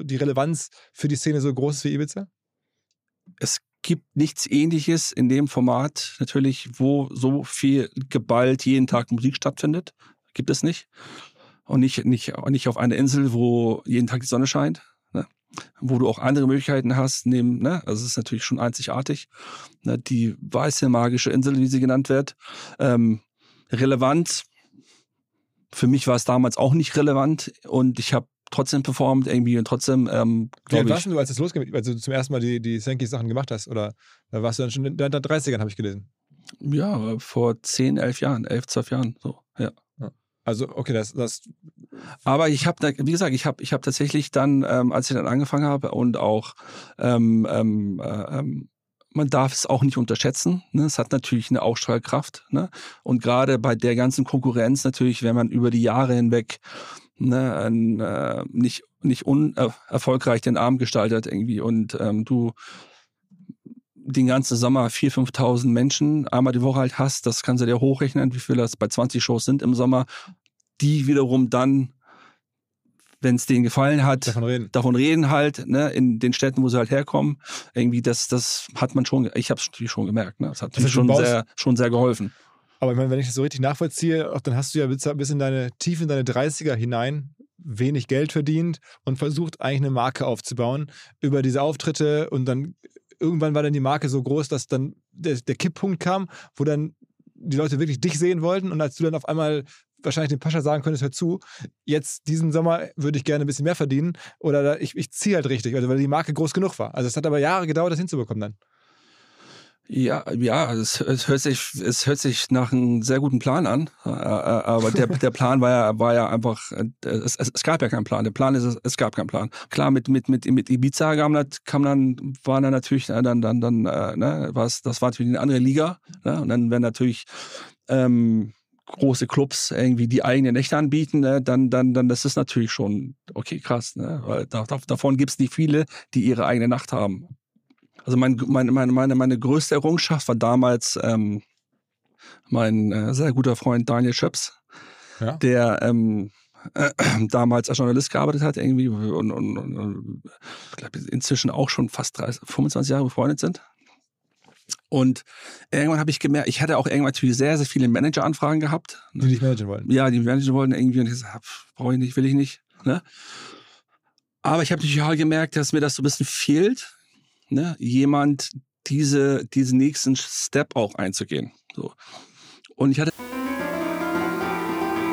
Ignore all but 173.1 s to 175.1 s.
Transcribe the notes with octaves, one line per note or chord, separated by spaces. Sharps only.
B3
C4
C#4
F3 D4
E4
D#4
A2
F4
F3
F#4
A2 G4
F3
G4
A2